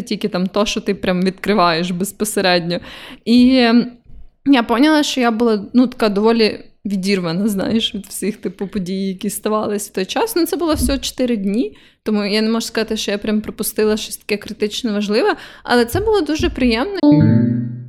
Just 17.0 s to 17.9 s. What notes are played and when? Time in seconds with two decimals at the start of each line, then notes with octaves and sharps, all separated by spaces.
17.03 D4
17.12 D#3
17.20 A2
17.29 B2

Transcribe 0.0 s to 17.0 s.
тільки там то, що ти прям відкриваєш безпосередньо. І ем, я поняла, що я була ну, така доволі відірвана, знаєш, від всіх типу подій, які ставались в той час. Ну, це було всього 4 дні, тому я не можу сказати, що я прям пропустила щось таке критично важливе. Але це було дуже приємно.